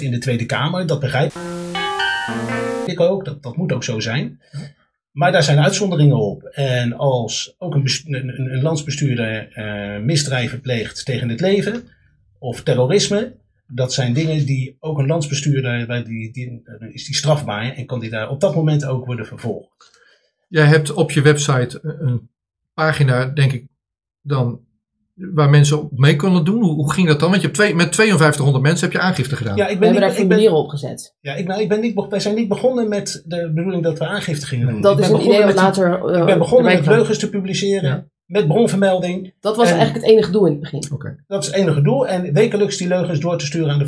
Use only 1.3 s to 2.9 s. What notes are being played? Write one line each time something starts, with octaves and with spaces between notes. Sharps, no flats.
F3
G4 G#5
G5 A5 A#5 F#6 G6
A#2 A3
A#3 C4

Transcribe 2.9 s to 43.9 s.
ik ook, dat, dat moet ook zo zijn. Maar daar zijn uitzonderingen op. En als ook een, een- een landsbestuurder eh, misdrijven pleegt tegen het leven of terrorisme, dat zijn dingen die ook een landsbestuurder, bij die, die, eh, is die strafbaar en kan die daar op dat moment ook worden vervolgd. Jij hebt op je website een pagina, denk ik, dan, waar mensen op mee konden doen. Hoe, hoe ging dat dan? Want je hebt twee, met 5200 mensen heb je aangifte gedaan. Ja, ik We ben hebben daar niet, formulieren op gezet. ja, ik, nou, ik ben niet, wij zijn niet begonnen met de bedoeling dat we aangifte gingen doen. Dat Ik is een idee begonnen wat met- later... eh, Ik ben begonnen erbij met leugens te publiceren, Ja. met bronvermelding. Dat was En- eigenlijk het enige doel in het begin. Dat is het enige doel. En wekelijks die leugens door te sturen aan de